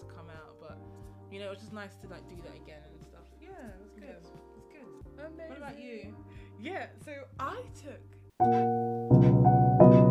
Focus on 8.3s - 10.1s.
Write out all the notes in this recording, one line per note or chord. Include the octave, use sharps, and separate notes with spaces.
A#2 A#3 F#5
C#2 B2 F#3
F#5
C#2 B2 F#3 B3 D#5